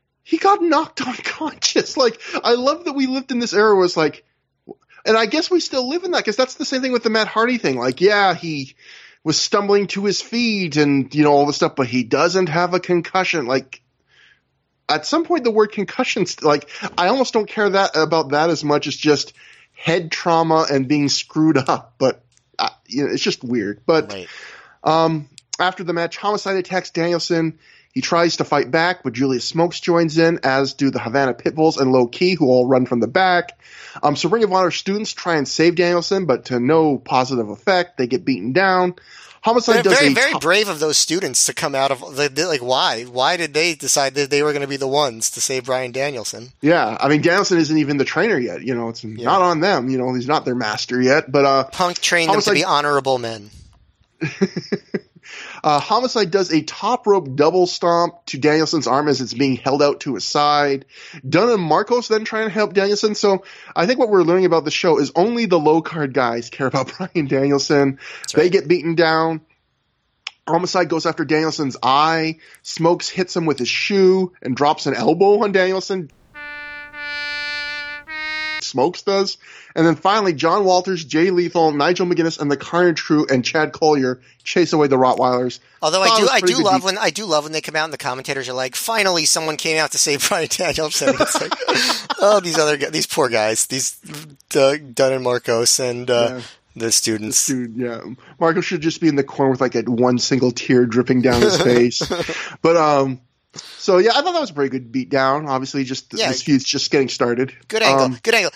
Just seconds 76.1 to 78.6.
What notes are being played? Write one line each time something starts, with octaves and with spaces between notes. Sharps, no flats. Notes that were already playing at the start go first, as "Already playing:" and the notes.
D4
D4
D#4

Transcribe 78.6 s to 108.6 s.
Smokes does. And then finally, John Walters, Jay Lethal, Nigel McGuinness, and the Carnage crew and Chad Collyer chase away the Rottweilers. Although I do, I do love beat. when I do love when they come out and the commentators are like, "Finally, someone came out to save Bryan Danielson." It's like, oh, these other guys, these poor guys, these Dunn and Marcos and uh, Yeah. The students. Dude, yeah. Marco should just be in the corner with like a one single tear dripping down his face. but um so yeah, I thought that was a pretty good beat down. Obviously just Yeah. this feud's just getting started. Good angle, Um, good angle.